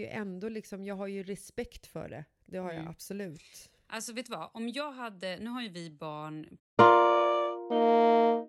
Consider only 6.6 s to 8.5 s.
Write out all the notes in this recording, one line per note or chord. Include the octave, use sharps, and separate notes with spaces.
F4 A#4 D5
A#3 D#4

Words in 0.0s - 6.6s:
ju ändå liksom, jag har ju respekt för det. Det har jag absolut. Alltså vet du vad, om jag hade, nu har ju vi barn